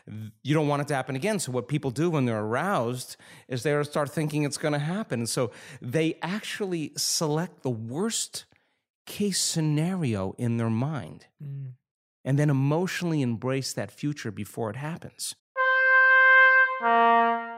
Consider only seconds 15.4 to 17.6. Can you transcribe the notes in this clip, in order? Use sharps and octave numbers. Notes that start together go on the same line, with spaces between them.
C5
A#3